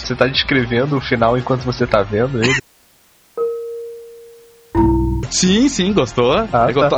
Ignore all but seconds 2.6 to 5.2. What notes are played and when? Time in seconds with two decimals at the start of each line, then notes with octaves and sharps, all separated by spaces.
3.37 A#4
4.75 B1 G2 E4 A#5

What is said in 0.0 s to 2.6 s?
Você tá descrevendo o final enquanto você tá vendo ele?